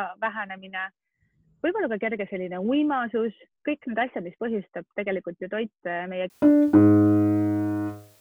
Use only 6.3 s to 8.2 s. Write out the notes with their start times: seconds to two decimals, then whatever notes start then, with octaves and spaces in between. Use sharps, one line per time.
6.42 D4
6.73 G#2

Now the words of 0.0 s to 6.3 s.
vähenemine, võib-olla ka kerge selline uimasus, kõik need asjad, mis põhjustab tegelikult ju toit äh, meie